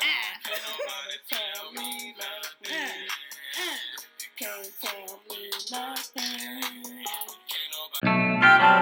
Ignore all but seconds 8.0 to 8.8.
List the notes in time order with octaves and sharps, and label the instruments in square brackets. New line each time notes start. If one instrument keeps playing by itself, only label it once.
[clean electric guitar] B1 A3
[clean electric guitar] F4 G4 [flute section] G5 E6 F6
[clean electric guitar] F#3 G3 C4 [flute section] A5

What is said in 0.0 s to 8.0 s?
Ah. Nothing. Can't